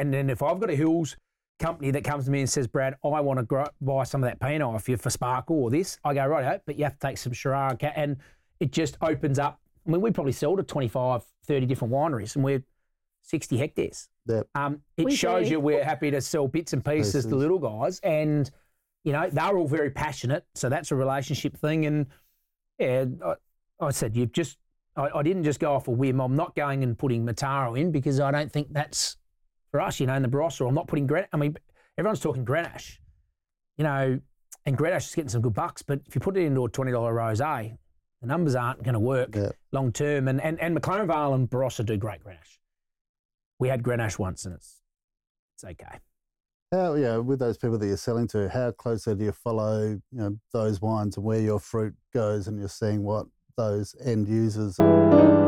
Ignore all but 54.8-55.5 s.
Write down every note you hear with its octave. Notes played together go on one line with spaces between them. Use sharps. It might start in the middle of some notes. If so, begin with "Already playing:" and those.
Already playing: G2 E3 G#3 E4
D4
D#4
D4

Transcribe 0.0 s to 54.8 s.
And then if I've got a Hills company that comes to me and says, "Brad, I want to grow, buy some of that Pinot off you for Sparkle or this," I go, "Right, out, but you have to take some Shiraz," ca-" and it just opens up. I mean, we probably sell to 25, 30 different wineries, and we're 60 hectares. Yep. Um, it We shows do. you we're happy to sell bits and pieces Pieces. to little guys, and you know they're all very passionate. So that's a relationship thing. And yeah, I, I said you've just. I, I didn't just go off a whim. I'm not going and putting Mataro in because I don't think that's for us. You know, in the Barossa, I'm not putting Gran. I mean, everyone's talking Grenache. You know, and Grenache is getting some good bucks, but if you put it into a twenty dollar rosé, eh, the numbers aren't going to work Yeah. long term. And and and McLaren Vale and Barossa do great Grenache. We had Grenache once, and it's it's okay. How, yeah, with those people that you're selling to, how closely do you follow, you know, those wines and where your fruit goes, and you're seeing what those end users